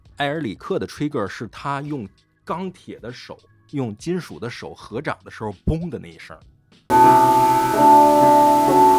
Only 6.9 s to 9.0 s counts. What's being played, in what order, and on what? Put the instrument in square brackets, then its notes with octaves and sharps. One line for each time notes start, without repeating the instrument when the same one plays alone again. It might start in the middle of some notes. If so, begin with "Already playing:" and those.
Already playing: [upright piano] B2 [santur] C#4 E4 A4
[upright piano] C3
[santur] A3 D4 F#4
[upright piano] C3
[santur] C#4 F#4 A4